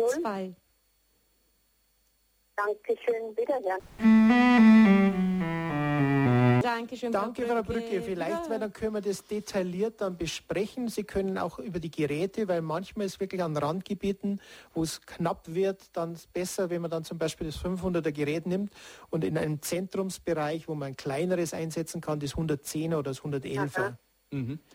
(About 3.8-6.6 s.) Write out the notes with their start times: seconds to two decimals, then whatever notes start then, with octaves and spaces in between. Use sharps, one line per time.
4.01 A3
4.29 B3
4.57 A3
4.85 G3
5.13 F#3
5.41 E3
5.70 D3
5.99 C#3
6.26 B2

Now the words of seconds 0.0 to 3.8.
2. Dankeschön, wiederhören.